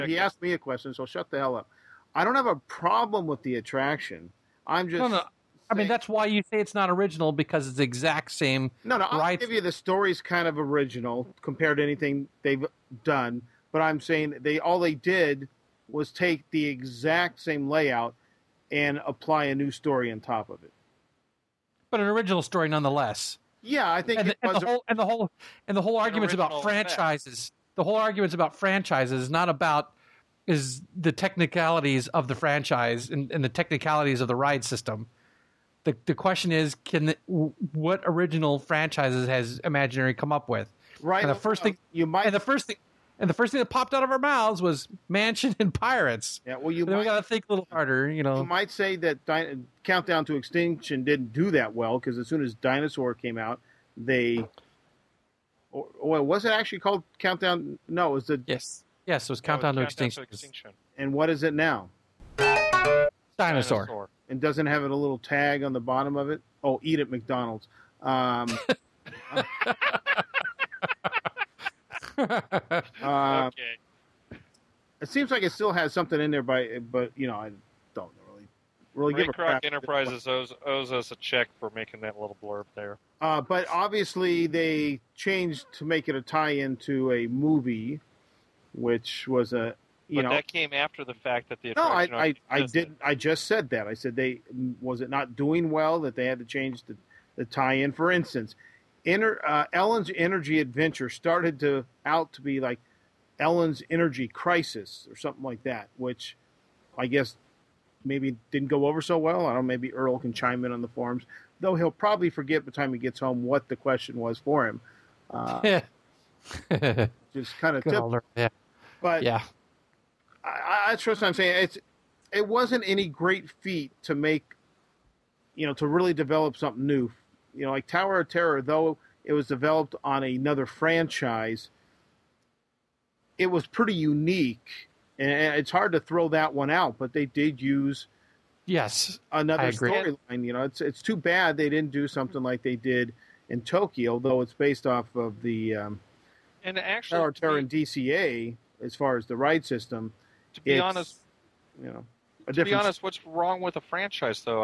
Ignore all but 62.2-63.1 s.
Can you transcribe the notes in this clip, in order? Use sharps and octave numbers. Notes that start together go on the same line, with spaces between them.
C#3 G5 A5
D#5
F#4
D3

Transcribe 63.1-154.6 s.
Dinosaur. and doesn't have it a little tag on the bottom of it. Oh, eat at McDonald's. Um, uh, okay. it seems like it still has something in there, by but you know I don't really really give a Ray crap. Enterprises owes, owes us a check for making that little blurb there. Uh, but obviously, they changed to make it a tie-in to a movie, which was a you But know. that came after the fact that the no, I, I, already I existed. did. I just said that. I said they was it not doing well that they had to change the, the tie-in. For instance, Ener, uh, Ellen's Energy Adventure started to out to be like Ellen's Energy Crisis or something like that, which I guess maybe didn't go over so well. I don't know. Maybe Earl can chime in on the forums, though he'll probably forget by the time he gets home what the question was for him. Uh, just kind of Good tip, yeah. but Yeah. I, I, that's what I'm saying. It's it wasn't any great feat to make, you know, to really develop something new. You know, like Tower of Terror, though it was developed on another franchise, it was pretty unique, and it's hard to throw that one out. But they did use Yes. another storyline. You know, it's it's too bad they didn't do something like they did in Tokyo, though it's based off of the um, And actually, Tower of Terror be- in DCA as far as the ride system. To be honest, you know, a to be honest, what's wrong with a franchise though?